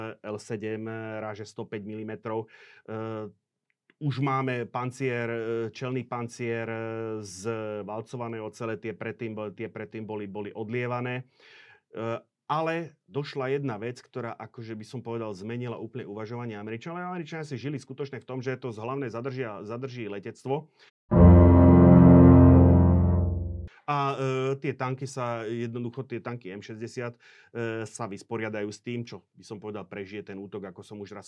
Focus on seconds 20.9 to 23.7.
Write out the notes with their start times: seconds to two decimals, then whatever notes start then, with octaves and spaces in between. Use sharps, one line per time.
21.13 C2 F2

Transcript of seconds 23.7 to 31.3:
a e, tie tanky sa, jednoducho tie tanky M60 e, sa vysporiadajú s tým, čo by som povedal prežije ten útok, ako som už raz